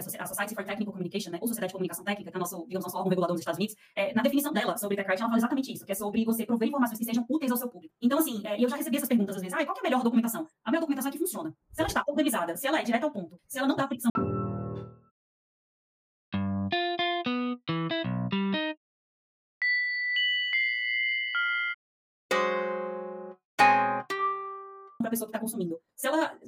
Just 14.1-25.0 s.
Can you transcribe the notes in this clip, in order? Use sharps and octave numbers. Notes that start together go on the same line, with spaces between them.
D#1 G2 E6
G2
F4
F4
B3
E3
E4
B1
G3
D#4
B6
F#7
C7
F6
F#3 G#3 C5
B2 G#3 C4 C#5 G#5
G4